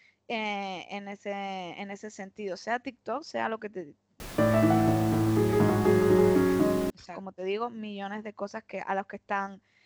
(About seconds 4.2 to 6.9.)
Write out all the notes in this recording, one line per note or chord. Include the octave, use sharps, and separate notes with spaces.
A2 D5
E5
E3
F#5
A2
A2
F#3 G#4
G#4
G#2
F#4
F#3 G#4
G#4
F#3
G#4
C#4
G#3